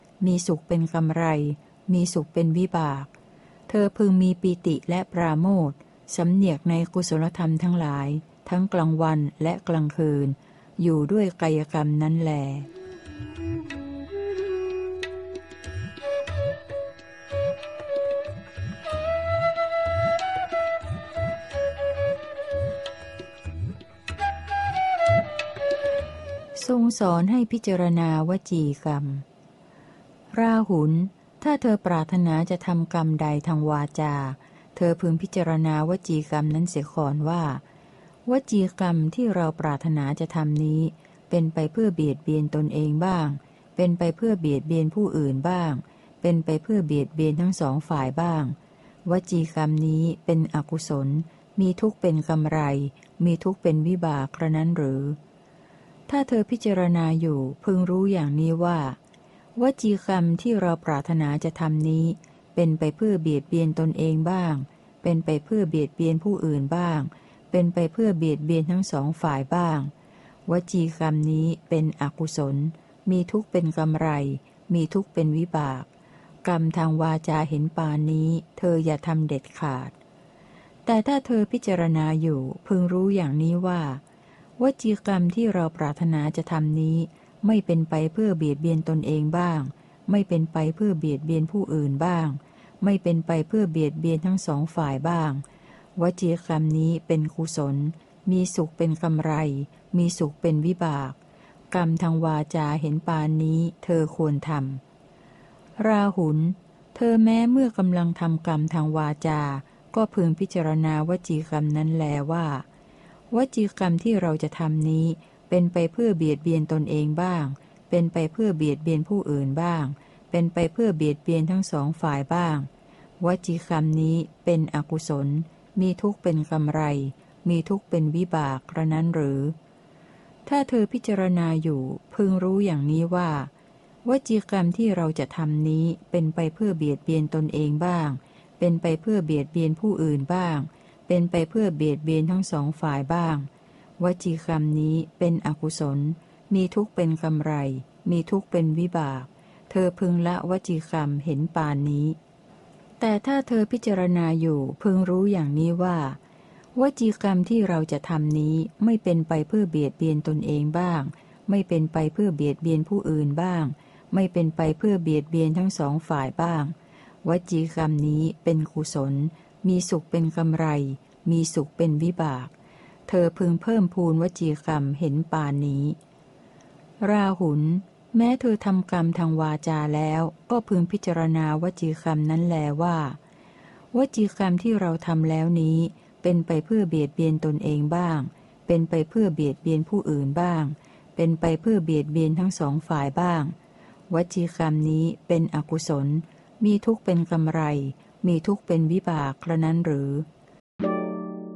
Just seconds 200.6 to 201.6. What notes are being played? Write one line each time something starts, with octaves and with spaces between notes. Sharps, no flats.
F#3 A3 D#4 G4 D5